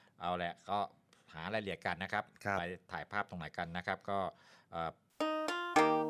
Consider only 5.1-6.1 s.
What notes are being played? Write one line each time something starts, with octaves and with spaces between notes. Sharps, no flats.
D#4
F4
D#3 A#3 G4